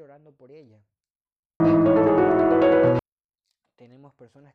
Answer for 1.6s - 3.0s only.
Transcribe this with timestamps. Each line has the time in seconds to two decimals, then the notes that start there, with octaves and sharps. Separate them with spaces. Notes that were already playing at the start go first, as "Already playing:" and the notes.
Already playing: A1 G#2 E3 D#5
1.86 C#5
1.96 A4
2.06 G#4
2.18 F#4
2.28 E4
2.39 E4
2.50 B4
2.62 C#5
2.72 B4
2.83 B2 C#5